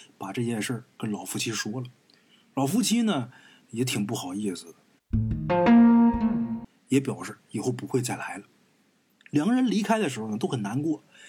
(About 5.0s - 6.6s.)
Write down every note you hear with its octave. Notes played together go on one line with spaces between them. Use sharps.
A2
D#3
F3
A#3
A#3
A3
A#2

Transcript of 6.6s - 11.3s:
也表示以后不会再来了。两个人离开的时候呢都很难过。